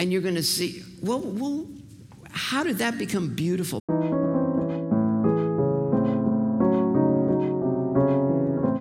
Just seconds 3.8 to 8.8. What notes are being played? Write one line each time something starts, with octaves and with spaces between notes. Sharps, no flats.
E3 D#4
C#4
E3
C4
E3 C#4
A2
E3 G#4
C#3
A2 C4
A2
F#3 C#4
C#3 D#4
F#3 D#4
C3
C#3 C#4
E3
C#4
A2 C4